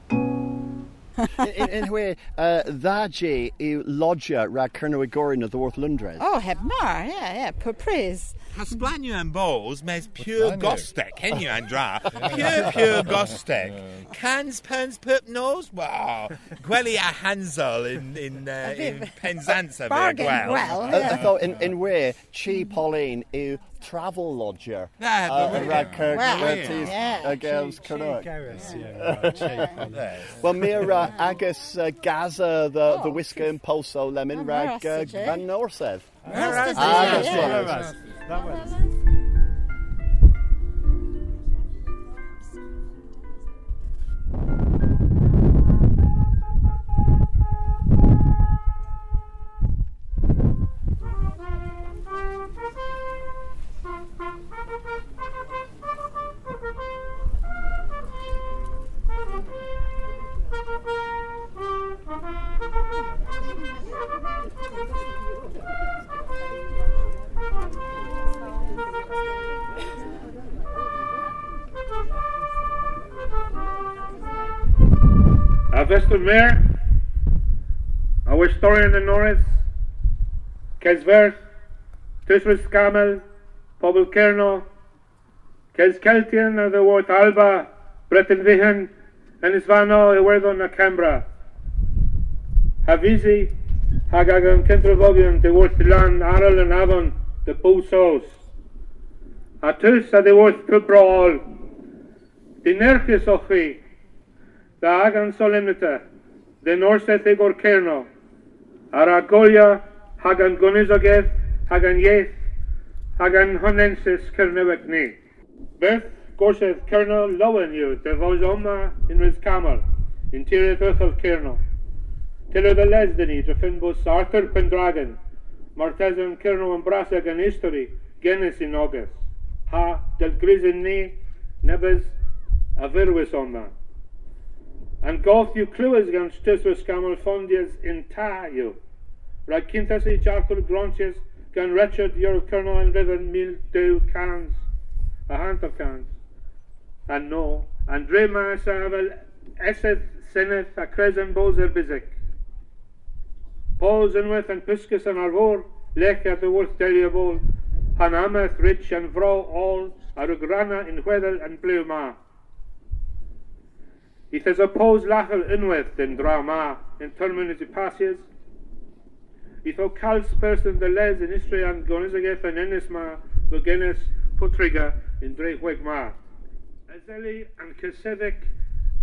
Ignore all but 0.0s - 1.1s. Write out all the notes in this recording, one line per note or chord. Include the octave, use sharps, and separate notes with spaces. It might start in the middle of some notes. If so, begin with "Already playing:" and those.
B2 C#4 D#7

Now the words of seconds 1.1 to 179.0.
in, in hwe, uh, dda ge yw lodja rag Cyrnwyr Gorin o ddworth Lundres. oh, het maar, yeah, yeah, purpris. Ha sblanio yn bos, mes pure Sblanio. gostec, henio yn dra. Pure, pure gostec. Cans, perns, perp nos? Wow. Gweli a Hansel in, in, uh, in Penzance. Bargain well, I yeah. thought in, in hwe, chi Pauline yw travel lodger. Na, Uh, but- rag Cyr- Well, Cyrtis yeah. uh, girls Che Cyrnwyr. Garris, yeah, right, che Colin. Well, mir uh, agus uh, Gaza, the, the whisker and pulso lemon Oh, rag uh, Marastic? Van Norseth. That's the- yeah, that's yeah. right. That was- That was. A Westermeer, a Westorian de Norris, Kesvert, Tusvis Skamel, Pobl Kerno, Kes Keltian the Wort Alba, Breton Vihan, and Isvano, Iwerdo na Cambra. Havizi, Hagagan Kentrovogian, the Wort Lan, Aral and Avon, the Pousos. Atus a the Wort Pubraol, the Nerchis Ochi, the Agan Solemnita, the Norset Igor Kerno, Aragolia, Hagan Gonizogeth, Hagan Yeth, Hagan Honensis Kernewek Beth Gorseth Kerno Lowen you, the Vozoma in Riz Kamal, in Tirith of Kerno. Tiller the Lesdeni, the Finbus Arthur Pendragon, Martezan Kerno and Brasag and History, Genes in August. Grizin ni, Nebes, Avirwis on that. And goth you clues gan stuswas gamol fondias in ta you. Rag kintas i jarkul gronches gan Richard your colonel and viven mil dew cans. A hant of cans. And no. And drema savel eseth seneth a cresen bozer bizik. Paul's and with and piscus and arvor lech at the worth bol. Han rich and vro all arugrana in weddel and ma. If there's a pose lachel unweth in drama in terminity passes, if o cals person the les in Istria and gonizageth and enisma lugenis putriga in drehweg ma. Azeli and Kisedek